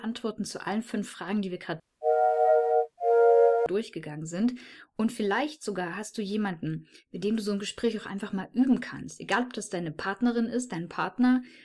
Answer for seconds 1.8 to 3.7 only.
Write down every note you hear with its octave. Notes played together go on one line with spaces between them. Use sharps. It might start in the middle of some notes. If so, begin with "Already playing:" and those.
A#4 D#5 F#5
A#4 C#5 F5